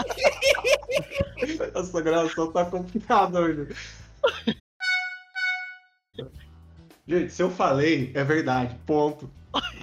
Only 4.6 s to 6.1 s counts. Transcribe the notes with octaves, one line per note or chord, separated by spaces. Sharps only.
F#5
F#5